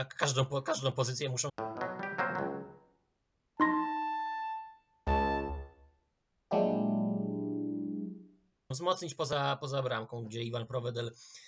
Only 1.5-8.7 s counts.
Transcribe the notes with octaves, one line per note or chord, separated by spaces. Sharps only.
A2
B2 F#3
G3 G4
F#3 A#3 C4 C5
C#2 F#3
D#4 A5 C6 A#6
C#2 A5
A#2 F#3 G#3 D4 E4 G4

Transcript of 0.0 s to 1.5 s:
każdą, każdą pozycję muszą